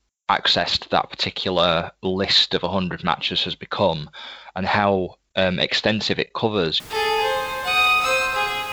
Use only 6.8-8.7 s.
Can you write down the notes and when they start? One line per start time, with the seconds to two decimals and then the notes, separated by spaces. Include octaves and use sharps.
6.90 G#4 A4
7.22 C5
7.64 F#5 D#6
8.03 C5 E6
8.34 G#4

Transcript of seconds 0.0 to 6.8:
accessed that particular list of 100 matches has become and how um, extensive it covers.